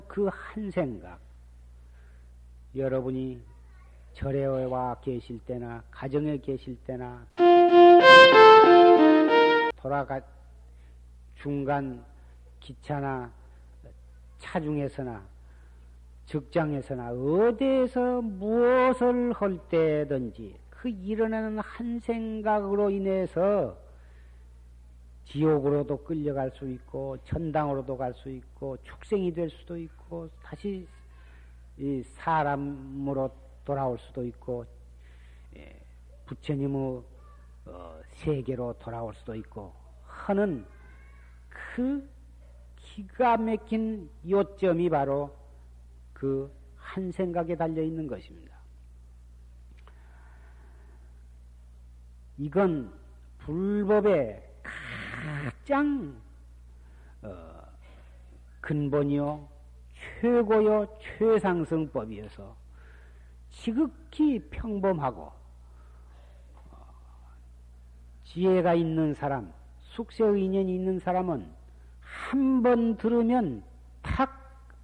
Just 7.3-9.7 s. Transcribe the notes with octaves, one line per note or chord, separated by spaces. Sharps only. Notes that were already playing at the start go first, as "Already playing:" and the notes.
F4
F4
C5
A4
F4
D#4
A#4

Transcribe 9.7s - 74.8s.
돌아가 중간 기차나 차중에서나 직장에서나 어디에서 무엇을 할 때든지 그 일어나는 한 생각으로 인해서 지옥으로도 끌려갈 수 있고 천당으로도 갈수 있고 축생이 될 수도 있고 다시 사람으로 돌아올 수도 있고 예, 부처님의 어, 세계로 돌아올 수도 있고 하는 그 기가 막힌 요점이 바로 그한 생각에 달려 있는 것입니다. 이건 불법의 가장 어, 근본이요 최고요 최상승법이어서 지극히 평범하고 지혜가 있는 사람, 숙세의 인연이 있는 사람은 한번 들으면 탁